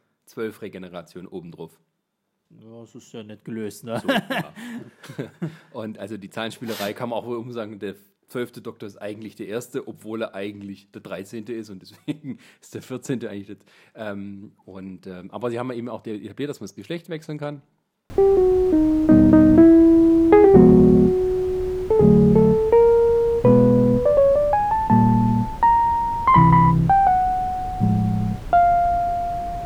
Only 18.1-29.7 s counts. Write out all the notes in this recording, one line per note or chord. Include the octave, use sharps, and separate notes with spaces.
G4
F#4
D#4
E2 B2 G3 B3 D#4
D#4
E4
G#4
G4
D2 C3 F3 G#3 B3 F#4
A4
F2 D3 F#3 A3 G#4
A4
A#4
B2 G#3 B3 B4
D5
C#5
D5
G#5
A5
A#2 G3 A#3 A5
A#5
C6
C#2 C3 E3 B5
B5
G5
F#5
A2 F3 G#3
F5